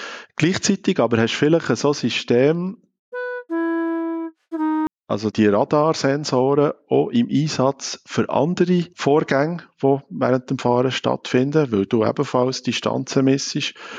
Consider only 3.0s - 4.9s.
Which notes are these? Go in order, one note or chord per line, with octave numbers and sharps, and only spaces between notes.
B4
E4
E4
D#4